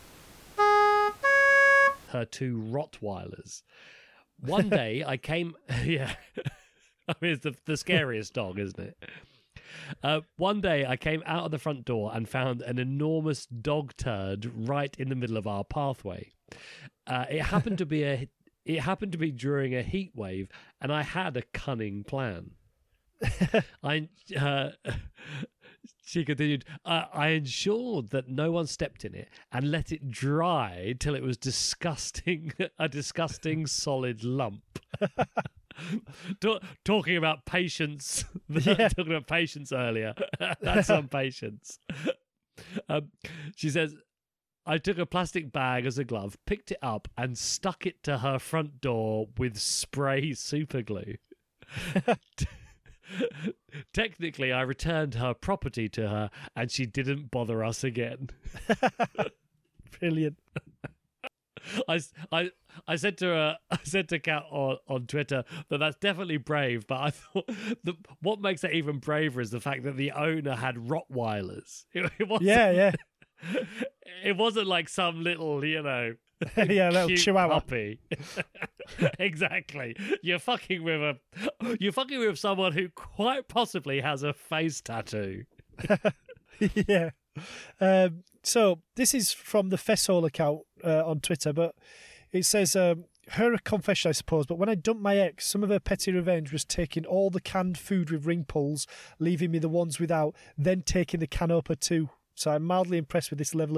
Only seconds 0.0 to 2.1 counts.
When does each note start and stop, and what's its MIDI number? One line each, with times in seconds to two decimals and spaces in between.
0.58 1.08 68
1.24 1.87 73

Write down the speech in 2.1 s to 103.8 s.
her two Rottweilers. One day, I came. Yeah. I mean, it's the, the scariest dog, isn't it? Uh, one day, I came out of the front door and found an enormous dog turd right in the middle of our pathway. Uh, it happened to be a. It happened to be during a heat wave, and I had a cunning plan. I uh, she continued. Uh, I ensured that no one stepped in it and let it dry till it was disgusting, a disgusting solid lump. Ta- talking about patience, Yeah. talking about patience earlier. That's some patience. Um, she says, I took a plastic bag as a glove, picked it up, and stuck it to her front door with spray super glue. Technically, I returned her property to her, and she didn't bother us again. Brilliant. I, I, I said to her, uh, I said to Kat on, on Twitter that that's definitely brave, but I thought the, what makes it even braver is the fact that the owner had Rottweilers. It, it Yeah, yeah. it wasn't like some little, you know, yeah, little cute chihuahua. puppy. exactly. You're fucking with a, you're fucking with someone who quite possibly has a face tattoo. yeah. Um, so this is from the Fessol account uh, on Twitter, but it says um, her confession, I suppose. But when I dumped my ex, some of her petty revenge was taking all the canned food with ring pulls, leaving me the ones without, then taking the can opener too. So I'm mildly impressed with this level